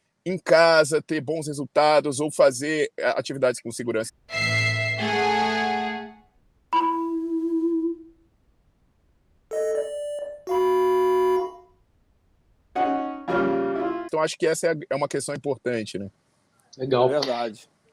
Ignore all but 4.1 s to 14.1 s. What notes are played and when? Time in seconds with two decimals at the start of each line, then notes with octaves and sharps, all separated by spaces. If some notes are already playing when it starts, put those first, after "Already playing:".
4.31 A1 E5 C7
4.98 A3 G#4 F#5
6.73 E4 B5
9.51 A4 D#5
9.75 D5
10.47 F#4 F5 B5
12.75 C#4 D#4 F#5
13.28 F2 C#3 G3 A#3 F6
13.75 E4 F4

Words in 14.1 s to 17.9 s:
Então, acho que essa é, é uma questão importante, né? Legal. É verdade.